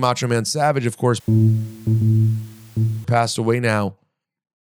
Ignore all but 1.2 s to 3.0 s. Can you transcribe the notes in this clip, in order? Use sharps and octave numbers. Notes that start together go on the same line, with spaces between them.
A2
A2
A2
A2